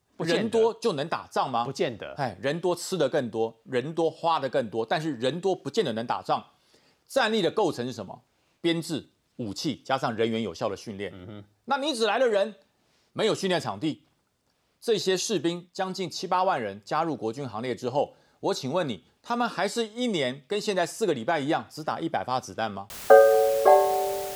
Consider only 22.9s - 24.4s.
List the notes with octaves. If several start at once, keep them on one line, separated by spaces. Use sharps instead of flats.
A4 C#5 F#5
G4 D5 F#5 A5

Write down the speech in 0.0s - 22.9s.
不人多就能打仗吗不？见得。哎，人多吃的更多，人多花的更多，但是人多不见得能打仗。战力的构成是什么？编制、武器加上人员有效的训练。嗯那你只来了人，没有训练场地，这些士兵将近七八万人加入国军行列之后，我请问你，他们还是一年跟现在四个礼拜一样，只打一百发子弹吗？